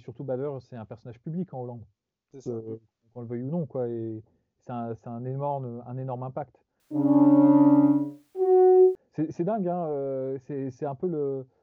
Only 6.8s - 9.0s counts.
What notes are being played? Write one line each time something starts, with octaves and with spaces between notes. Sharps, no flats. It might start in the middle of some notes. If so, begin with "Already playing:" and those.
C#3 D4
F#4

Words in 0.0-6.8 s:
surtout Bader, c'est un personnage public en Hollande. C'est euh, qu'on le veuille ou non quoi. Et c'est un, un énorme un énorme impact.